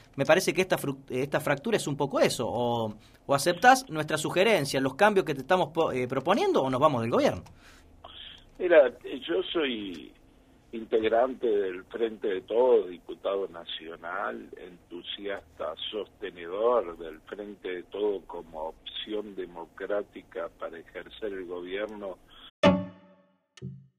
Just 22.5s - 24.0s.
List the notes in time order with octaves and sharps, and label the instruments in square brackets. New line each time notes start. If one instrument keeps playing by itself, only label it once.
[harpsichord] C#4 D4 D5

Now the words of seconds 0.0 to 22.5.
Me parece que esta, esta fractura es un poco eso. O, o aceptás nuestra sugerencia, los cambios que te estamos eh, proponiendo, o nos vamos del gobierno. Mira, yo soy integrante del Frente de Todos, diputado nacional, entusiasta, sostenedor del Frente de Todos como opción democrática para ejercer el gobierno